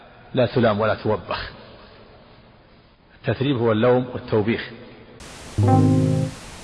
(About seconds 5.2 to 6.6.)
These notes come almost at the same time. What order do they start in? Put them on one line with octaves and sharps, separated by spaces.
G#2 B2 C4 D#3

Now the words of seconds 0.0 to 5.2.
لا تلام ولا توبخ. التثريب هو اللوم والتوبيخ.